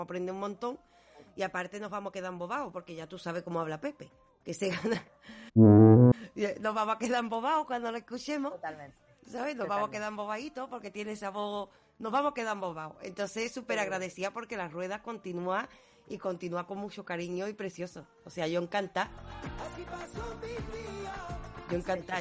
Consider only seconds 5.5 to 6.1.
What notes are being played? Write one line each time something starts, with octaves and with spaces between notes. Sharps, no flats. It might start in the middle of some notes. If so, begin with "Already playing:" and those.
A2
G#2
A2
B2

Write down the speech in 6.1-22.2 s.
Nos vamos a quedar embobados cuando lo escuchemos. totalmente. ¿Sabes? Nos vamos a quedar embobaditos porque tiene esa voz. Nos vamos a quedar embobados. Entonces, súper agradecida porque la rueda continúa y continúa con mucho cariño y precioso. O sea, yo encantada. Yo encantada.